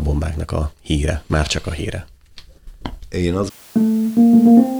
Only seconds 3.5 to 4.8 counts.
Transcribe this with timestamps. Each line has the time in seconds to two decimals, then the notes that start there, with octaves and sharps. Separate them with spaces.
3.76 A3
4.17 A#3
4.33 A3
4.46 A#3
4.57 C4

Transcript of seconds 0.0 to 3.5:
bombáknak a híre? Már csak a híre. Én azt